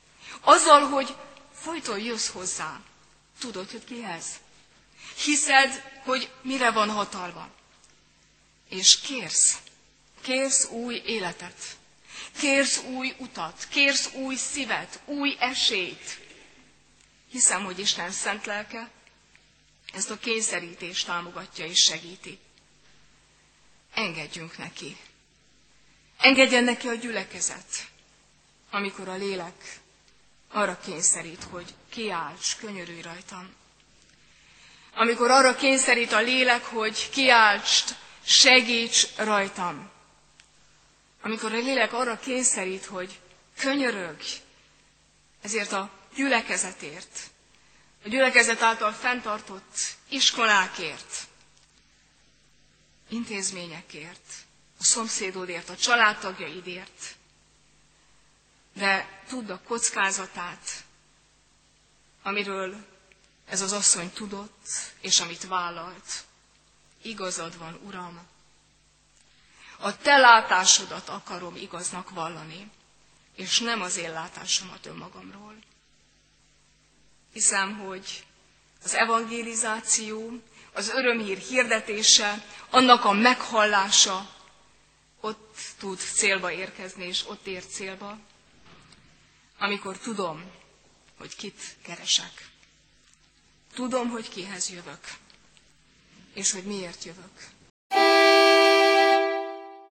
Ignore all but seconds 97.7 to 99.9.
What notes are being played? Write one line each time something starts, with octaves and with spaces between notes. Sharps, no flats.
E4 G4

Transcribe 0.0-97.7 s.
Azzal, hogy folyton jössz hozzá. Tudod, hogy kihez? Hiszed, hogy mire van hatalma. És kérsz. Kérsz új életet. Kérsz új utat. Kérsz új szívet, új esélyt. Hiszem, hogy Isten szent lelke ezt a kényszerítést támogatja és segíti. Engedjünk neki. Engedjen neki a gyülekezet, amikor a lélek arra kényszerít, hogy kiálts, könyörülj rajtam. Amikor arra kényszerít a lélek, hogy kiálts, segíts rajtam. Amikor a lélek arra kényszerít, hogy könyörögj, ezért a gyülekezetért, a gyülekezet által fenntartott iskolákért, intézményekért, a szomszédodért, a családtagjaidért, de tudd a kockázatát, amiről ez az asszony tudott, és amit vállalt. Igazad van, Uram. A te látásodat akarom igaznak vallani, és nem az én látásomat önmagamról. Hiszem, hogy az evangelizáció, az örömhír hirdetése, annak a meghallása ott tud célba érkezni, és ott ér célba, amikor tudom, hogy kit keresek. Tudom, hogy kihez jövök, és hogy miért jövök,